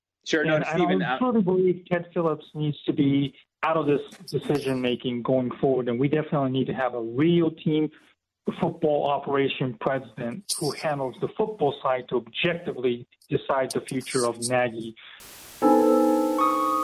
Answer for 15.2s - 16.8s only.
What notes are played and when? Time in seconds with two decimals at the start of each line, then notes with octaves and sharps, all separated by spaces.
15.62 B3 D4 D#4 A4 C5 G#5
16.38 C#6 D#6